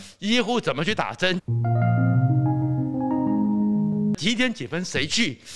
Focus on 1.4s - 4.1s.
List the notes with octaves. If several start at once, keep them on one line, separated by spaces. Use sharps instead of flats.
A#2
A#2 F5
D#5
F3 F5
C4
C3
D#4
D#4 G#5
D#4
C4
C4
G#5
D#4 A#5
G#3 A#5
G#3
G#3
D#3
G#3